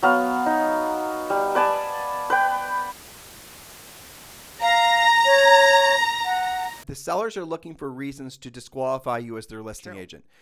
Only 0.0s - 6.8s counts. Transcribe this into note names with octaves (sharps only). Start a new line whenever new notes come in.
F#3 B3 F5
D#4
G3
B4 D5 G#5 A5
B4 G5
F5 A#5
C#5
F#5